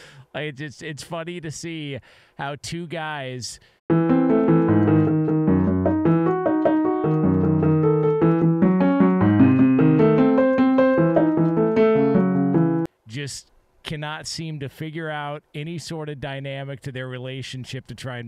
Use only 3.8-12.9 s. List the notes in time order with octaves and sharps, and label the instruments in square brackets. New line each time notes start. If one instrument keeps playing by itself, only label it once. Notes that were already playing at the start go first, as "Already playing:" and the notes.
[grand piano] E3
C4
A3
E3
G#2
D#3
D#3
D#3
F#2
F#2
D#4
E3
F#4
D#4
D#4
F#4
D#3
F#2
D#3
D#3
A4
A4
E3
E3
F#3
C#4
F#3
G#2
C3
C3
D#3
A3
C4
C5
C4
C5
E3
D#4
E3
A3
A3
C#3
F#3
C#3
E3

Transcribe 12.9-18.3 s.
just cannot seem to figure out any sort of dynamic to their relationship to try and